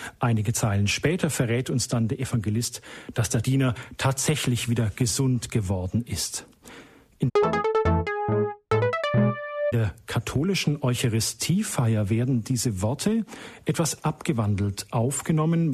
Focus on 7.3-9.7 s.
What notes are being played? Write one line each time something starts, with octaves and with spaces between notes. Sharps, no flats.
G#4
F2 E3 A3 A4
G#4
A4
A4
F2 E3 A3 A4
G#4
A2 G#3
A2 G#3 A4
B4
E5
D5
B2 G#3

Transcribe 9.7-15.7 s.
der katholischen Eucharistiefeier werden diese Worte etwas abgewandelt aufgenommen,